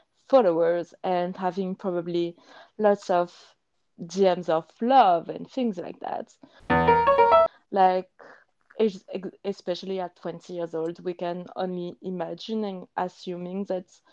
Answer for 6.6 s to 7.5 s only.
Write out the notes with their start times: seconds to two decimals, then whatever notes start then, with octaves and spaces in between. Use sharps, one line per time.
6.70 E2
6.87 A#4
7.07 C#5
7.18 A#4
7.32 E5